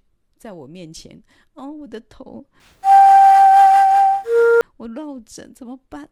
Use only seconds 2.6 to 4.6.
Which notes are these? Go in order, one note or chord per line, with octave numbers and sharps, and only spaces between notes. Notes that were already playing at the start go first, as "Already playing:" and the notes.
G5
A#4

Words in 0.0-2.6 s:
在我面前。哦，我的头，